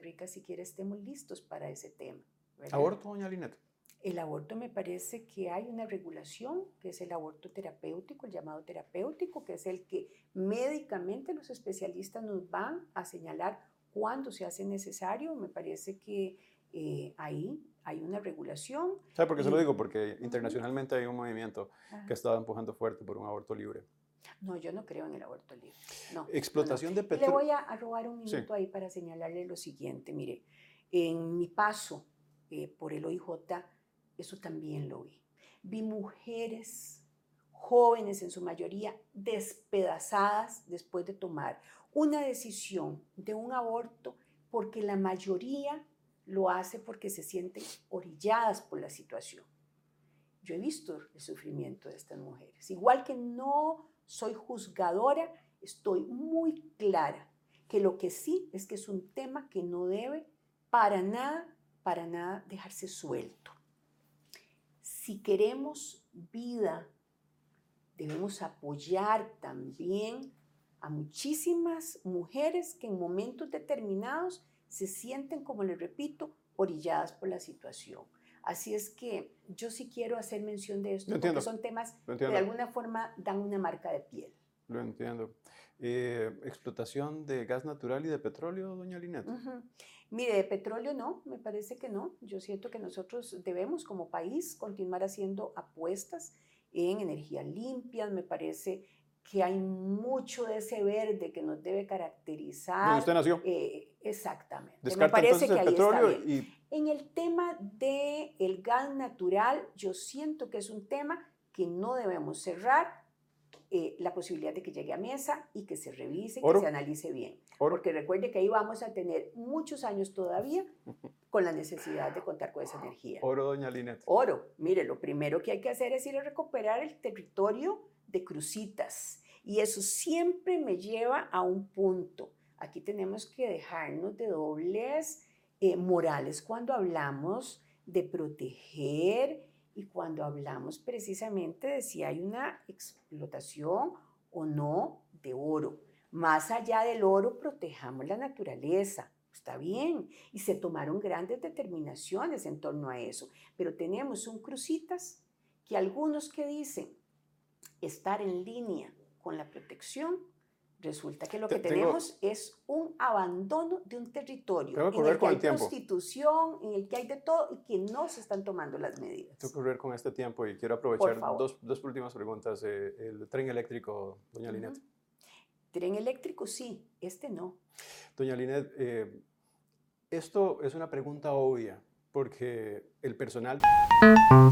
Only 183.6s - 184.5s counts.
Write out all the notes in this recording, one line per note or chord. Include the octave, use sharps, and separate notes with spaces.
G#5
A#5
A3
A5
C3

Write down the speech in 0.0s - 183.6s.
Rica siquiera estemos listos para ese tema. ¿Aborto, doña Linet? El aborto me parece que hay una regulación, que es el aborto terapéutico, el llamado terapéutico, que es el que médicamente los especialistas nos van a señalar cuándo se hace necesario. Me parece que eh, ahí hay una regulación. ¿Sabe por qué se lo digo? Porque internacionalmente hay un movimiento que está empujando fuerte por un aborto libre. No, yo no creo en el aborto libre. No, Explotación de petróleo. Le voy a, robar un minuto ahí para señalarle lo siguiente. Mire, en mi paso eh, por el OIJ, eso también lo vi. Vi mujeres jóvenes en su mayoría despedazadas después de tomar una decisión de un aborto porque la mayoría lo hace porque se sienten orilladas por la situación. Yo he visto el sufrimiento de estas mujeres. Igual que no soy juzgadora, estoy muy clara que lo que sí es que es un tema que no debe para nada, para nada dejarse suelto. Si queremos vida, debemos apoyar también a muchísimas mujeres que en momentos determinados se sienten, como les repito, orilladas por la situación. Así es que yo sí quiero hacer mención de esto, porque son temas que de alguna forma dan una marca de piel. Lo entiendo. Eh, ¿Explotación de gas natural y de petróleo, doña Linet? Mire, de petróleo no, me parece que no. Yo siento que nosotros debemos como país continuar haciendo apuestas en energía limpia. Me parece que hay mucho de ese verde que nos debe caracterizar. ¿Dónde usted nació? Eh, exactamente. Descarta Me parece que el petróleo y... En el tema del el gas natural, yo siento que es un tema que no debemos cerrar eh, la posibilidad de que llegue a mesa y que se revise, que se analice bien. Porque recuerde que ahí vamos a tener muchos años todavía con la necesidad de contar con esa energía. Oro, doña Linet. Oro. Mire, lo primero que hay que hacer es ir a recuperar el territorio de crucitas. Y eso siempre me lleva a un punto. Aquí tenemos que dejarnos de dobles eh, morales cuando hablamos de proteger y cuando hablamos precisamente de si hay una explotación o no de oro. Más allá del oro, protejamos la naturaleza. Está bien. Y se tomaron grandes determinaciones en torno a eso. Pero tenemos un crucitas que algunos que dicen estar en línea con la protección, resulta que lo que tenemos es un abandono de un territorio en el que hay constitución, en el que hay de todo y que no se están tomando las medidas. Tengo que correr con este tiempo y quiero aprovechar dos, dos, últimas preguntas. Eh, el tren eléctrico, doña Linet. Tren eléctrico sí, este no. Doña Linet, eh, esto es una pregunta obvia, porque el personal